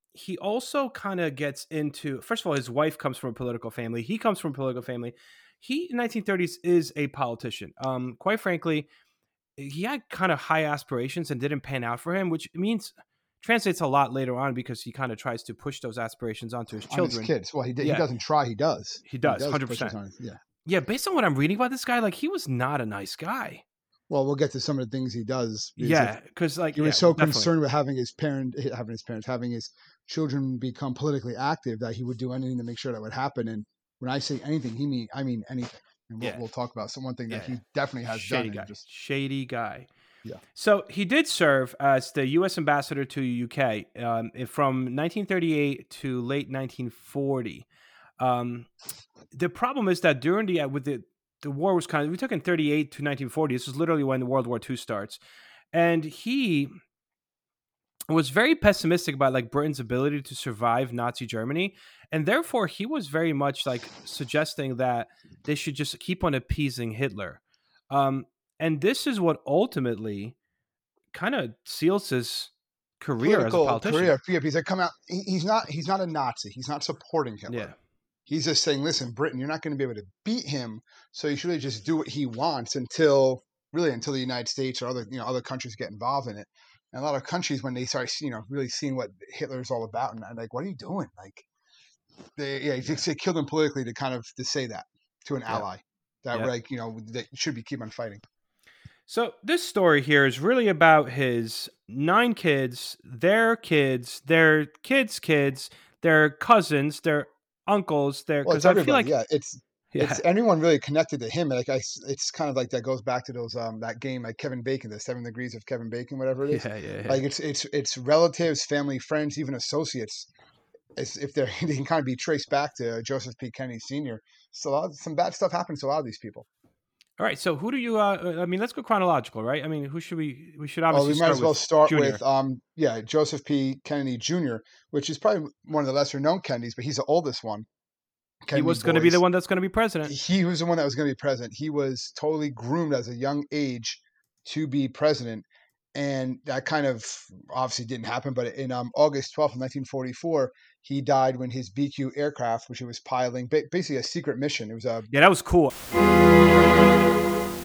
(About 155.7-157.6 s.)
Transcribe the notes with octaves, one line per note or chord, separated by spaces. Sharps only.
E2 G3 F4 G#4 B4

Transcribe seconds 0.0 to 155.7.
he also kind of gets into. First of all, his wife comes from a political family. He comes from a political family. He in 1930s is a politician. Um, quite frankly, he had kind of high aspirations and didn't pan out for him, which means translates a lot later on because he kind of tries to push those aspirations onto his On his children. kids. Well, he, did, Yeah. he doesn't try. He does. He does, push 100%. his Yeah. Yeah, based on what I'm reading about this guy, like he was not a nice guy. Well, we'll get to some of the things he does. because Yeah, because like he was yeah, so definitely. concerned with having his parent, having his parents, having his children become politically active that he would do anything to make sure that would happen. And when I say anything, he mean I mean anything. And we'll, Yeah. we'll talk about some one thing that Yeah. he definitely has shady done. guy, Just shady guy. Yeah. So he did serve as the U.S. ambassador to UK um, from 1938 to late 1940. Um, the problem is that during the with the the war was kind of we took in 38 to 1940. This is literally when World War II starts, and he was very pessimistic about like Britain's ability to survive Nazi Germany, and therefore he was very much like suggesting that they should just keep on appeasing Hitler. Um, and this is what ultimately kind of seals his career as a political politician. career. Yeah, because come out. He, he's not. He's not a Nazi. He's not supporting Hitler. Yeah, He's just saying, listen, Britain, you're not going to be able to beat him. So you should really just do what he wants until really until the United States or other you know other countries get involved in it. And a lot of countries when they start you know really seeing what Hitler's all about and I'm like, what are you doing? Like, they yeah, they killed him politically to kind of to say that to an Yeah. ally that Yeah. like you know that should be keep on fighting. So this story here is really about his nine kids, their kids, their kids' kids, their cousins, their uncles, their Well, it's I feel like yeah, it's yeah, it's anyone really connected to him. Like I, it's kind of like that goes back to those um that game like Kevin Bacon, the Seven Degrees of Kevin Bacon, whatever it is. yeah, yeah, yeah. Like it's it's it's relatives, family, friends, even associates. As if they're they can kind of be traced back to Joseph P. Kennedy Sr. So a lot, some bad stuff happens to a lot of these people. All right, so who do you? Uh, I mean, let's go chronological, right? I mean, who should we? We should Well, obviously we might start as well start Junior. with um yeah Joseph P. Kennedy Jr., which is probably one of the lesser known Kennedys, but he's the oldest one. he was going to be the one that's going to be president. he was the one that was going to be president. He was totally groomed as a young age to be president, and that kind of obviously didn't happen. But in um, August twelfth, nineteen forty-four, he died when his BQ aircraft, which he was piloting, ba- basically a secret mission. It was a Yeah, that was cool.